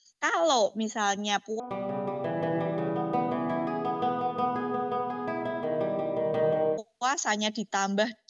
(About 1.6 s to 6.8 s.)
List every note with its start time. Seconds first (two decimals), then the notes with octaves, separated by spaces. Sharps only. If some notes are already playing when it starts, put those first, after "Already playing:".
Already playing: B3
1.71 G3
1.89 C#3
2.07 G3
2.24 E3
2.43 E3
2.60 G3
2.78 C#3
2.96 B3
3.13 B3
3.31 E3
3.49 E4
3.67 G#4
3.85 B3
4.02 B3
4.21 B3
4.38 B3
4.56 G#4
4.74 B3
4.92 B3
5.10 G#4
5.27 E4
5.45 E4
5.63 D#3
5.81 G3
5.99 G3
6.16 D#3
6.34 D#3
6.52 D#3